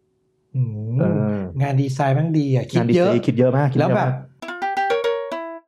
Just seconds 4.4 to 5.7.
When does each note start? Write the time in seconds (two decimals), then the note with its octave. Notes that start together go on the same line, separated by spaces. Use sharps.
4.42 E4
4.48 F4
4.62 G4
4.77 G4
4.90 A#4 C#5
5.04 A#4 C#5
5.32 E4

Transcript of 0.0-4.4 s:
อืมเอองานดีไซน์แมันดีอะคิดงานดีเยไซอะน์คิดเยอะมากคิดแล้วเยอะแบบมาก